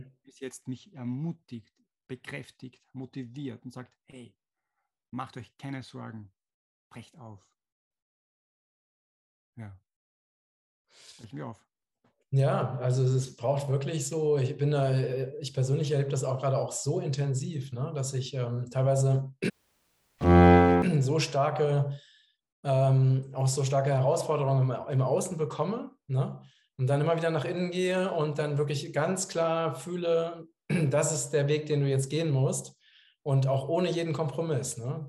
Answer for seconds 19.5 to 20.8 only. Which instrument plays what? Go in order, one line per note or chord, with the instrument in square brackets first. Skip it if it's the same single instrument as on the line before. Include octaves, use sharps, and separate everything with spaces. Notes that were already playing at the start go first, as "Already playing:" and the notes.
[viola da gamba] F2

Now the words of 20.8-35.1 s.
so starke, ähm, auch so starke Herausforderungen im, im Außen bekomme, ne, und dann immer wieder nach innen gehe und dann wirklich ganz klar fühle, das ist der Weg, den du jetzt gehen musst. Und auch ohne jeden Kompromiss. Ne?